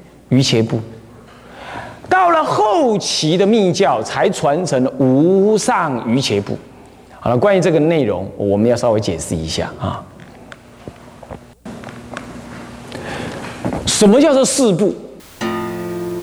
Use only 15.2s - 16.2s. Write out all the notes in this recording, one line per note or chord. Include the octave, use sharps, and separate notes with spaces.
F2 A2 F3